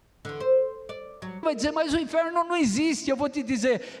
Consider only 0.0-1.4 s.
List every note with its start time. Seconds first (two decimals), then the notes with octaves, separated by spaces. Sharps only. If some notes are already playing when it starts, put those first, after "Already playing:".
0.25 E2 D3
0.40 C5
0.89 D5
1.22 F#3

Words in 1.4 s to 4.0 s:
vai dizer, mas o inferno não existe. Eu vou te dizer,